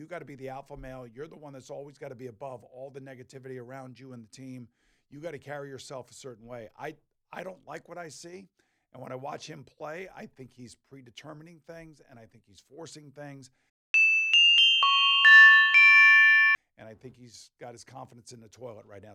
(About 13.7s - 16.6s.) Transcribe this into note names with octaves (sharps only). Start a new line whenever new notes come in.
E7
F7
G7
C#6
A6
D7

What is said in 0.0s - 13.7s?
You got to be the alpha male. You're the one that's always got to be above all the negativity around you and the team. You got to carry yourself a certain way. I I don't like what I see. And when I watch him play, I think he's predetermining things and I think he's forcing things.